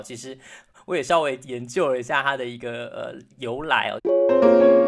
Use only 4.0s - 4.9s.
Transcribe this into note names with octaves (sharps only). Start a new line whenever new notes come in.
F4 G#4 C#5
C4 C5
A#3 F4 G#4 A#4 C#5
C#4 C#5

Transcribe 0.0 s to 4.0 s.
其实我也稍微研究了一下它的一个呃由来哦。